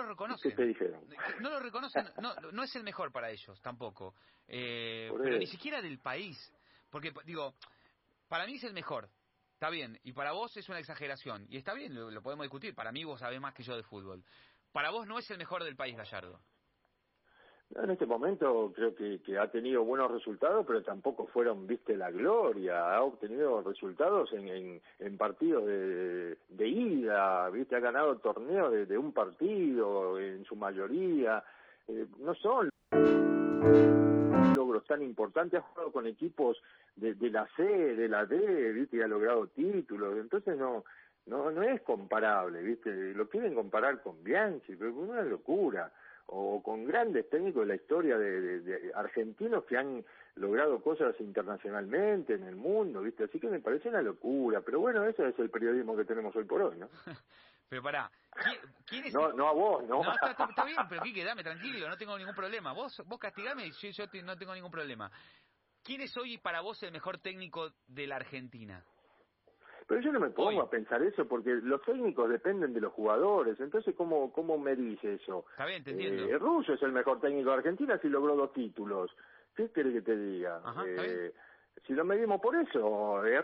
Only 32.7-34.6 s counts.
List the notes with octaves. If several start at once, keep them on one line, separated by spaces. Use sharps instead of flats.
E3 A3 D4 F#4
A2 E3 A3 D4
F#3 C4 F#4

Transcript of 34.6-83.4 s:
logros tan importantes, ha jugado con equipos de, de la C, de la D, viste, y ha logrado títulos. Entonces no, no, no es comparable, viste. Lo quieren comparar con Bianchi, pero es una locura o con grandes técnicos de la historia de, de, de, argentinos que han logrado cosas internacionalmente en el mundo, ¿viste? Así que me parece una locura, pero bueno, ese es el periodismo que tenemos hoy por hoy, ¿no? pero pará, ¿quién, es? No, no a vos, ¿no? No, está, está- bien, pero Quique, dame tranquilo, no tengo ningún problema. Vos, vos castigame y yo, yo no tengo ningún problema. ¿Quién es hoy para vos el mejor técnico de la Argentina? Pero yo no me pongo Hoy. a pensar eso porque los técnicos dependen de los jugadores, entonces ¿cómo, cómo me dice eso? Está bien, te entiendo. Eh, Russo es el mejor técnico de Argentina si logró dos títulos. ¿Qué querés que te diga? Ajá, Eh, si lo medimos por eso, es